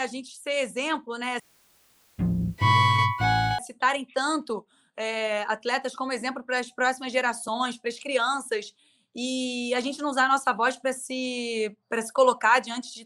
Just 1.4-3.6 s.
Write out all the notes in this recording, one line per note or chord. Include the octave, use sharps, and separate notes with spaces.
D#1 A1 F3
G#2 B2 B5 C#6
A1 F#5 G#5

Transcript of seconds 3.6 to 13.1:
Citarem tanto é, atletas como exemplo para as próximas gerações, para as crianças, e a gente não usar a nossa voz para se, para se colocar diante de